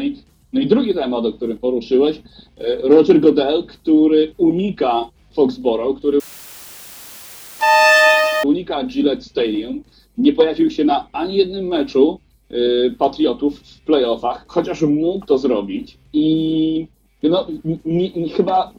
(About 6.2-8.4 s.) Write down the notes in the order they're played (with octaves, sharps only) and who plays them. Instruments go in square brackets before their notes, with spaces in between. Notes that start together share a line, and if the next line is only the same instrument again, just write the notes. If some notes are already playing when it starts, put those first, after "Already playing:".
[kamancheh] D#5 [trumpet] A5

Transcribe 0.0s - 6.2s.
i, no i drugi temat, o którym poruszyłeś, e, Roger Goodell, który unika Foxborough, który